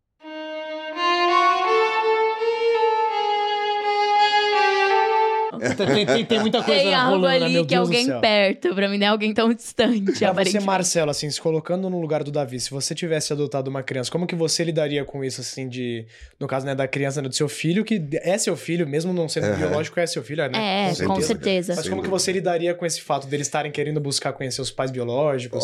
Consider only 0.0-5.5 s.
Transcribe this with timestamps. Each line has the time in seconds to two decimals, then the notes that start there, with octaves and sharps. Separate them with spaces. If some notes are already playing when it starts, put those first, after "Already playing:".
0.23 D#4
0.95 F4
1.31 F#4
1.67 A4
2.03 A4
2.39 A#4
2.75 A4
3.11 G#4
3.82 G#4
4.18 G#4
4.55 G4
4.90 A4